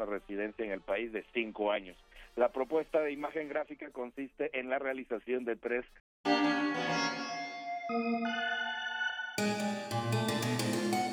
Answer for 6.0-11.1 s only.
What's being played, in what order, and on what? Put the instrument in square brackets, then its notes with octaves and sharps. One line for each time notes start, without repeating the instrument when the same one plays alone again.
[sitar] A#3 D4 G4
C#4
B3 C#4 F#4
A#3 C#4
[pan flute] F5
[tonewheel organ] A#3 D#6
F#5 A5 F#6
[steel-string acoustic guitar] G#3
G3
A#2
A3
D3
B2
G#2
F4
F#5